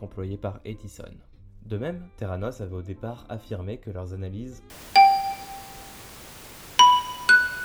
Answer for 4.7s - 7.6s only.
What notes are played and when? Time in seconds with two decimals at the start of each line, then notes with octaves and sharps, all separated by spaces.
4.96 G5
6.79 B5
7.29 F#6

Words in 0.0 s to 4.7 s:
employées par Edison. De même, Terranos avait au départ affirmé que leurs analyses